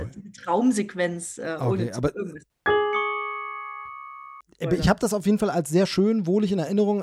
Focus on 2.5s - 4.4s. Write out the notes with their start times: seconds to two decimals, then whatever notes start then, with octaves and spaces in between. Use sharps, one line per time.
2.66 G#4 D6 G#6 F#7
2.93 C#6 D#6 C#7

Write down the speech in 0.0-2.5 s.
Uh. Die Traumsequenz. Äh, okay, aber